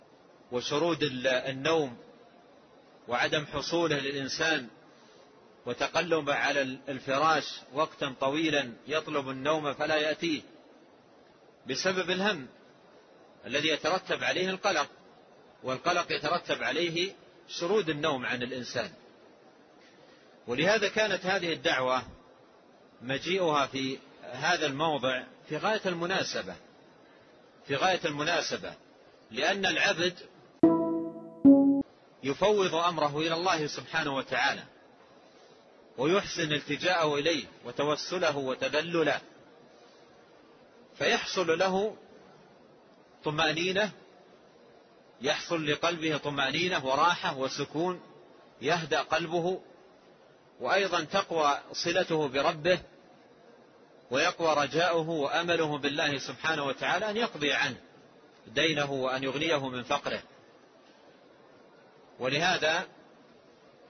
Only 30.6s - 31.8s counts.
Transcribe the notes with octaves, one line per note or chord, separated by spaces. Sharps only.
E4
C#4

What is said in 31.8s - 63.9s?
يفوض أمره إلى الله سبحانه وتعالى ويحسن التجاءه إليه وتوسله وتذلله فيحصل له طمأنينة يحصل لقلبه طمأنينة وراحة وسكون يهدأ قلبه وأيضا تقوى صلته بربه ويقوى رجاؤه وأمله بالله سبحانه وتعالى أن يقضي عنه دينه وأن يغنيه من فقره. ولهذا